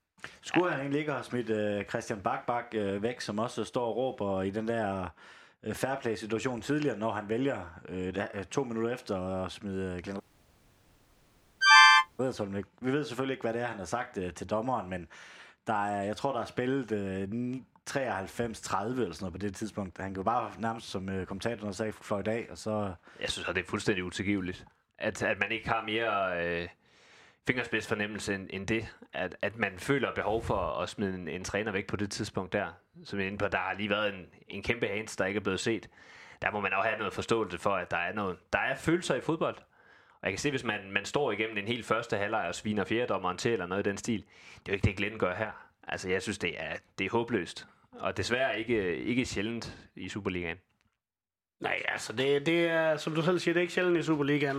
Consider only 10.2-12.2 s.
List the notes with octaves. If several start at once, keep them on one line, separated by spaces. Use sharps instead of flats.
A5 C6 D6 G6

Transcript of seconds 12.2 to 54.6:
Riddersholm væk. Vi ved selvfølgelig ikke, hvad det er, han har sagt øh, til dommeren, men der er, jeg tror, der er spillet øh, 93-30 eller sådan noget på det tidspunkt. Han kan bare nærmest, som øh, kommentatoren sagde, fløjt af, og så... Jeg synes, at det er fuldstændig utilgiveligt. At, at man ikke har mere... Øh fingerspids fornemmelse end, end det, at, at man føler behov for at smide en, en træner væk på det tidspunkt der. Som inde på, der har lige været en, en kæmpe hands, der ikke er blevet set. Der må man også have noget forståelse for, at der er, noget, der er følelser i fodbold. Og jeg kan se, hvis man, man står igennem den helt første halvleg og sviner fjerdommeren til, eller noget i den stil, det er jo ikke det, Glenn gør her. Altså, jeg synes, det er, det er håbløst. Og desværre ikke, ikke sjældent i Superligaen. Nej, altså det, det er, som du selv siger, det er ikke sjældent i Superligaen,